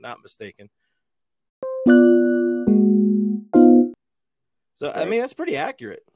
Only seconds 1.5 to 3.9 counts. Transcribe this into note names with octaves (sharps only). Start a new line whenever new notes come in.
C5
B3 F4 D5 F#6
G#3 A#3 F#4
B3 D#4 F4 C5 F5